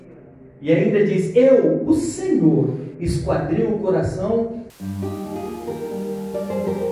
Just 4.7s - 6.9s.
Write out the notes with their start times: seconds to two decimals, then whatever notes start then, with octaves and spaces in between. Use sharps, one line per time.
4.80 G2
5.02 G3 D#4 G4
5.23 D#2
5.35 F4 G#4
5.45 A#3
5.67 D#3 G4 A#4
5.91 G3
6.12 D#2
6.33 G3 A#4 D5
6.50 G#4 C5
6.57 F2
6.67 G4 A#4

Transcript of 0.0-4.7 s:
E ainda diz: Eu, o Senhor, esquadrinho o coração